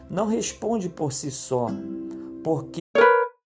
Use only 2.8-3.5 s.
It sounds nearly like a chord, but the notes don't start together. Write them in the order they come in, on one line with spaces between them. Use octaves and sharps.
C#5 A#4 B4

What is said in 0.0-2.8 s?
não responde por si só, porque